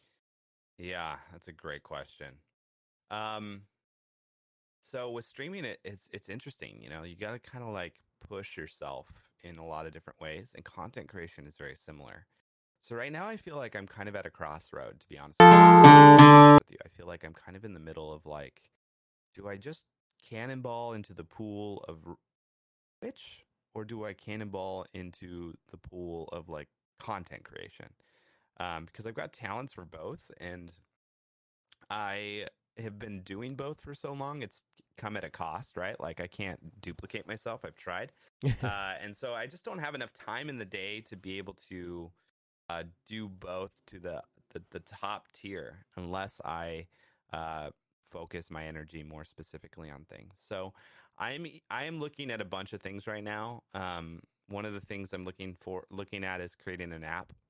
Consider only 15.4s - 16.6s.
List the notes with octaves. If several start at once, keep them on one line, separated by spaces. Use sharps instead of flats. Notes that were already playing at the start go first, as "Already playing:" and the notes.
Already playing: F3 A4
G#3
D3
D3